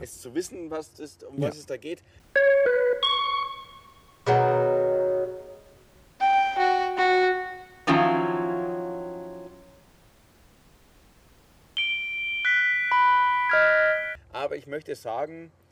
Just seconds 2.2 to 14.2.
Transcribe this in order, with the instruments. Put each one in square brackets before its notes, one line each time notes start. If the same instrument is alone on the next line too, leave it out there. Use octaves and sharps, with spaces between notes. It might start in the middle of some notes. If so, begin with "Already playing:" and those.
[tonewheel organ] C#5
B4
C#6
[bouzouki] B2 D#3 F#3 [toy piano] G#4 F#5
[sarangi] G5
F#4
F#4
[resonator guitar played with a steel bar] D#3 F3 F#3 C#4 E4 F4
[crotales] D7 G7
F#6 B6
[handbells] B5
D#5 F6 G#6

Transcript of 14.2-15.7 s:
Aber ich möchte sagen,